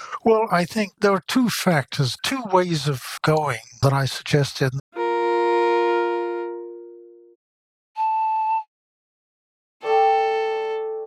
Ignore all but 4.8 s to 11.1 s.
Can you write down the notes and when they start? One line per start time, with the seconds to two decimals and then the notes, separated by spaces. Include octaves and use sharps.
4.94 F4 A#4
7.97 A5
9.83 A3 A4 D5 G5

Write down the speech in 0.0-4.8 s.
Well, I think there are two factors, two ways of going that I suggested, and